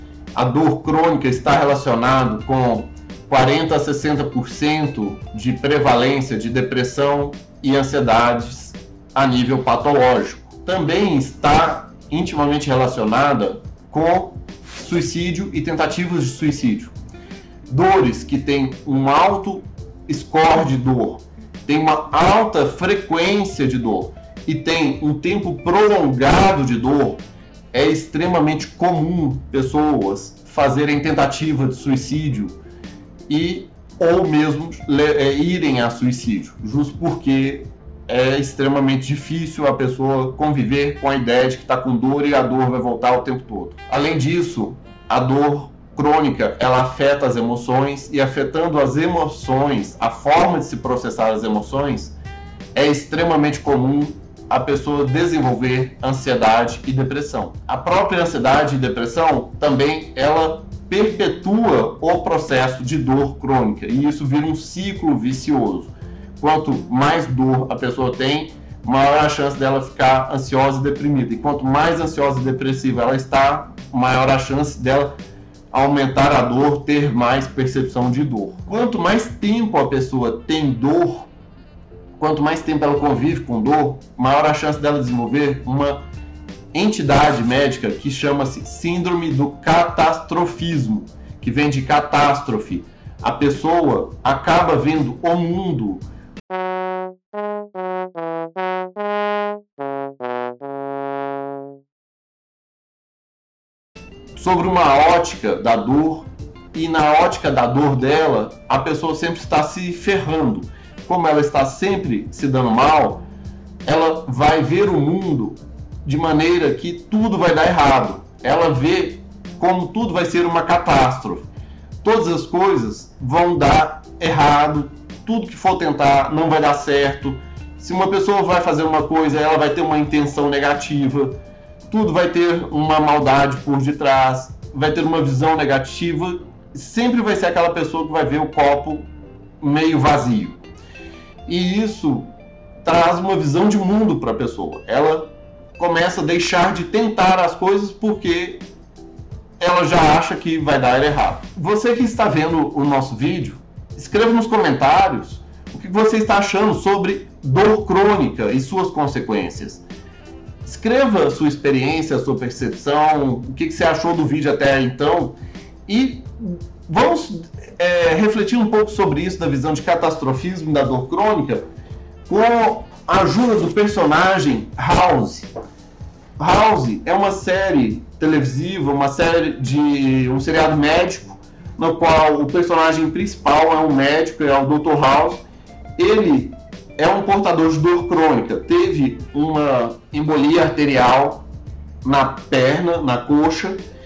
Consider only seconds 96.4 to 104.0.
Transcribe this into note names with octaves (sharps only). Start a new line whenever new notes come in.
F#3
G#3
F#3
E3
F#3
G#3
C#3
B2
C#3